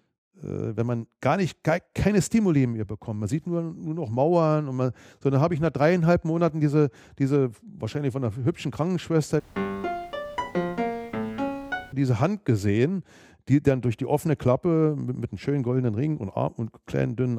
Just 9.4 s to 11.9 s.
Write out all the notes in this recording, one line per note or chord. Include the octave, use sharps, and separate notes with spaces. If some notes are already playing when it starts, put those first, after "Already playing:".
G2
F4
D5
B5
F3
A#3
A2
C#4
F#5